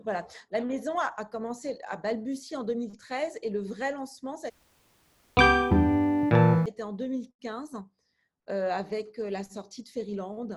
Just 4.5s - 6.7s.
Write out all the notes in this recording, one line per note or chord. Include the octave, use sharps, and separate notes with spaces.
C#2 B3 G4 D6 G6
E2 G2 D4
A#2 E3 A5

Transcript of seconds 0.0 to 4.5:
Voilà. La maison a, a, commencé à balbutier en 2013 et le vrai lancement, ça a